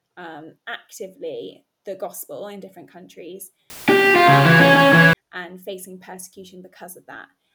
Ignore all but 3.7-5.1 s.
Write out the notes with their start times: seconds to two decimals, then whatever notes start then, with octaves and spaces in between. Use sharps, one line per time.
3.89 G4
4.16 F4
4.28 C#3
4.45 E3
4.60 C#4
4.76 C#4
4.93 E3